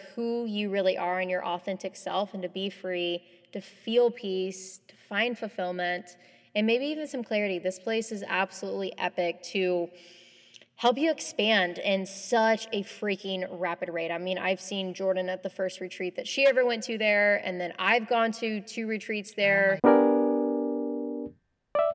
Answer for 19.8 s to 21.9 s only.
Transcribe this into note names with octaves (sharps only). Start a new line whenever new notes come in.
B3 D4 G4 A#4 D5 G#5
D5 E5